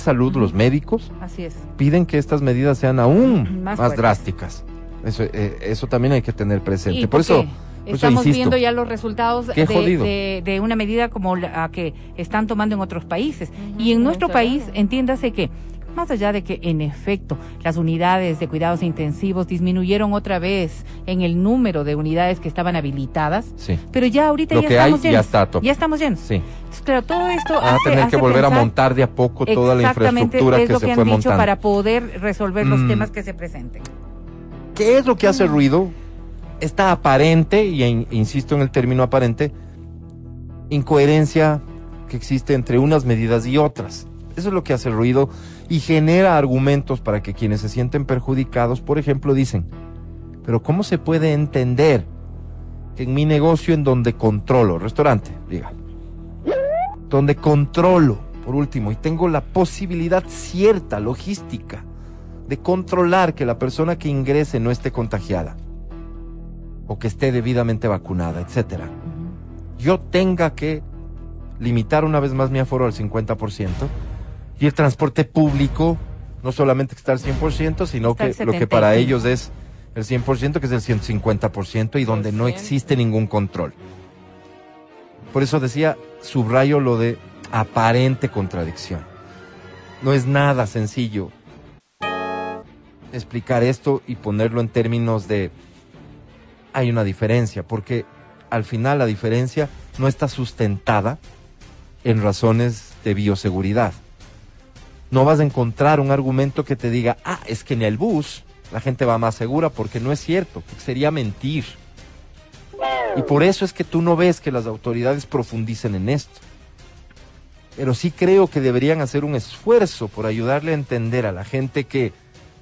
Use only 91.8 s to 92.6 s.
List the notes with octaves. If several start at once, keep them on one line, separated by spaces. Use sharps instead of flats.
F#2 A3 D#5 G#5